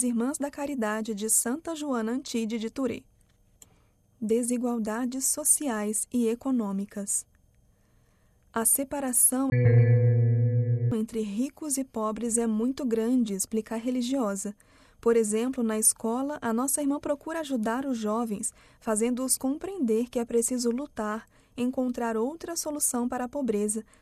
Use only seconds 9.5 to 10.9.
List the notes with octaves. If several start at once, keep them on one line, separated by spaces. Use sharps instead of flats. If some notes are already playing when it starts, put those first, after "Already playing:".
B2
A#2
B2